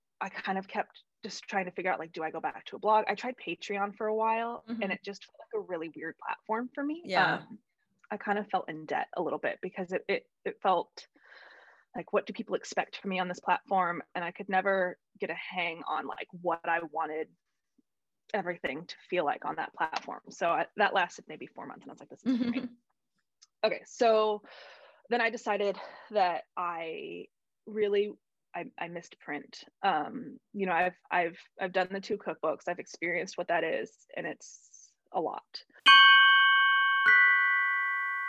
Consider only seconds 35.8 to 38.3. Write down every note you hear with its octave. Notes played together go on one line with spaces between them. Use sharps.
C#6 G6 C#7 D#7 F#7 G7
F#6 B6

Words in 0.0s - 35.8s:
I kind of kept just trying to figure out like, do I go back to a blog? I tried Patreon for a while mm-hmm. and it just felt like a really weird platform for me. Yeah. Um, I kind of felt in debt a little bit because it, it, it felt like what do people expect from me on this platform and i could never get a hang on like what i wanted everything to feel like on that platform. So I, that lasted maybe four months and i was like this is great. Okay so then i decided that i really I, I missed print. Um, you know i've i've i've done the two cookbooks. I've experienced what that is and it's a lot.